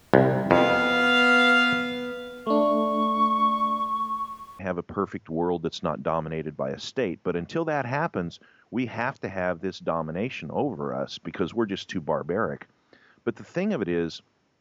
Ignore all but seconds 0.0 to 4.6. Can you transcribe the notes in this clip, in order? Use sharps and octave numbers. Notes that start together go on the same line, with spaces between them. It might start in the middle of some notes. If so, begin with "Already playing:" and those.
C2
F2 B3 F5
A3 D4 C#6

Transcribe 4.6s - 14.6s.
have a perfect world that's not dominated by a state. But until that happens, we have to have this domination over us because we're just too barbaric. But the thing of it is,